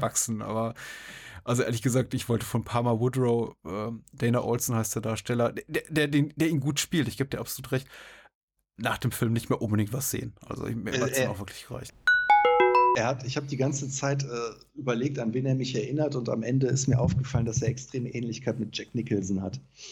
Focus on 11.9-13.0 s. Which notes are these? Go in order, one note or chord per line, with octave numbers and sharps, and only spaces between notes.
F#6
G#5
B4
F#4
B5